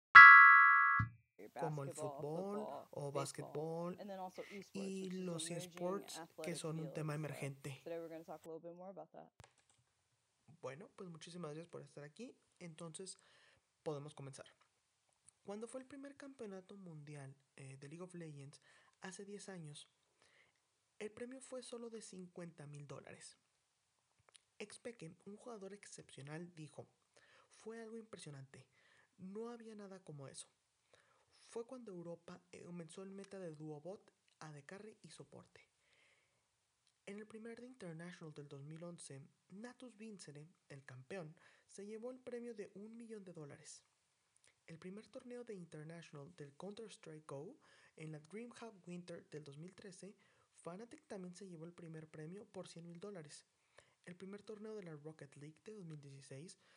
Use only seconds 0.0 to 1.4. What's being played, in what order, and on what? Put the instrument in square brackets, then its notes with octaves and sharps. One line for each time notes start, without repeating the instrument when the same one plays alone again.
[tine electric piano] C#6 D6 E6 F6 G#6 B6